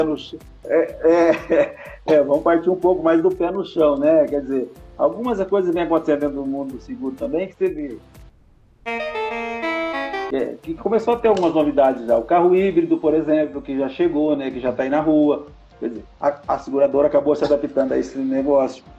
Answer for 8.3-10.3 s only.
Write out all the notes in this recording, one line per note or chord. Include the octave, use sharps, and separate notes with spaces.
A#3
D#5
A4
A#3
E4
C#4
G4